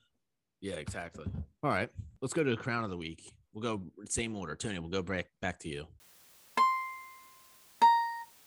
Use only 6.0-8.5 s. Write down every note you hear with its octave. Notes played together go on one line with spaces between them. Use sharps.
C6
A#5